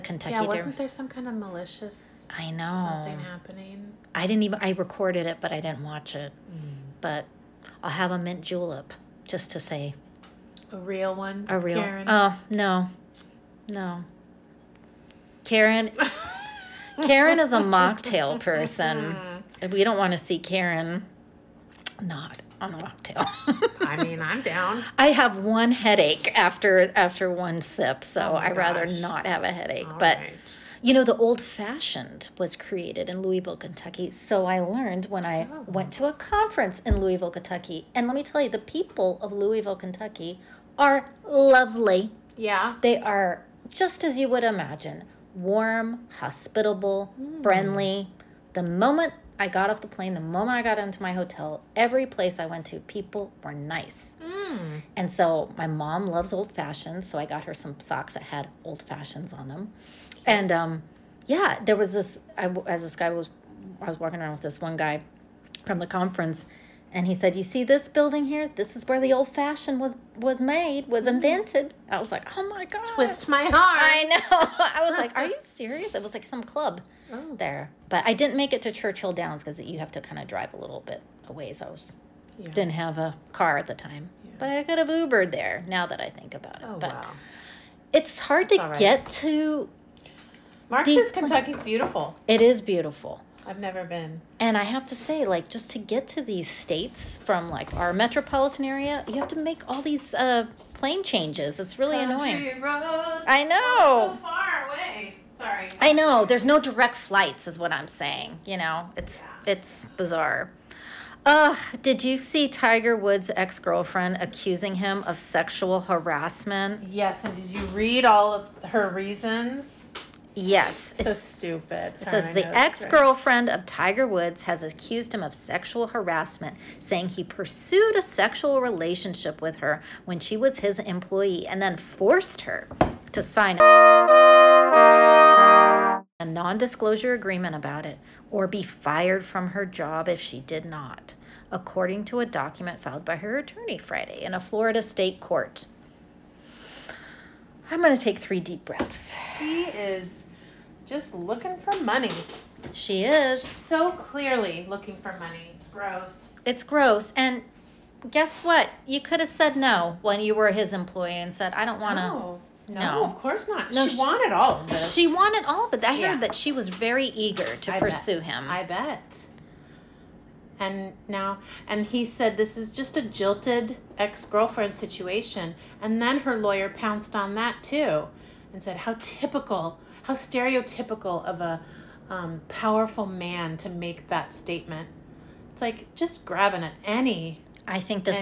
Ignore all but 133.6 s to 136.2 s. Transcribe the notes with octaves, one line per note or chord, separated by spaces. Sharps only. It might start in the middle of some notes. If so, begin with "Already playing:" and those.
Already playing: A#3 F4 D#5
C4 F4 D#5
A#3 D#4 G4 D#5
G3 A#3 D#4 G4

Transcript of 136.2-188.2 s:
a non disclosure agreement about it or be fired from her job if she did not, according to a document filed by her attorney Friday in a Florida state court. I'm going to take three deep breaths. He is just looking for money. She is. So clearly looking for money. It's gross. It's gross. And guess what? You could have said no when you were his employee and said, I don't want to. No. No, No. of course not. No, she, she- wanted all of this. She wanted all of it. I Yeah. heard that she was very eager to I pursue bet. him. I bet. And now, and he said this is just a jilted ex girlfriend situation. And then her lawyer pounced on that too and said how typical, how stereotypical of a um, powerful man to make that statement. It's like just grabbing at any. I think this